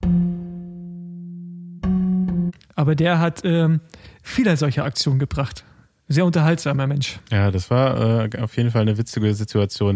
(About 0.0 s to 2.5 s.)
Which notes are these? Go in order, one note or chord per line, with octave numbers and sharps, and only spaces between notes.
F3
F#3
F3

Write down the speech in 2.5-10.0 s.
Aber der hat ähm, viele solcher Aktionen gebracht. Sehr unterhaltsamer Mensch. Ja, das war äh, auf jeden Fall eine witzige Situation.